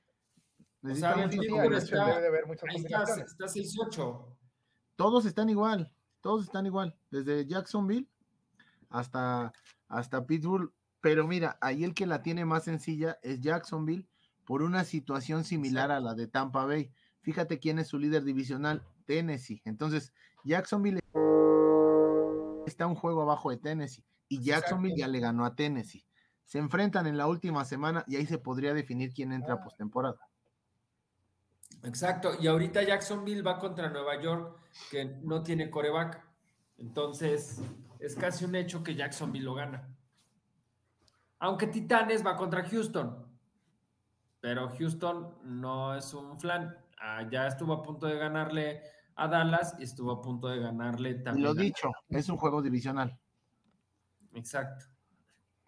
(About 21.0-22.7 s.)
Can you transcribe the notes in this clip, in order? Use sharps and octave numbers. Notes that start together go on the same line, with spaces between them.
G#2 D#3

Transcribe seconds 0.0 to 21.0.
Necesitan muchas combinaciones. Ahí está, está 6-8. Todos están igual, todos están igual, desde Jacksonville hasta, hasta Pittsburgh. Pero mira, ahí el que la tiene más sencilla es Jacksonville por una situación similar a la de Tampa Bay Fíjate quién es su líder divisional, Tennessee. Entonces, Jacksonville